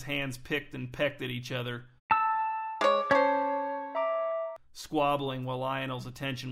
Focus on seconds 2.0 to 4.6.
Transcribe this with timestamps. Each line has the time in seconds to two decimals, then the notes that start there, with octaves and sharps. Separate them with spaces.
2.11 A5 E6
2.81 G#3 C#5 D6
3.11 C#4 C5 C#5 A5
3.95 E5 A#5 D6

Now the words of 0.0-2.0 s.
hands picked and pecked at each other,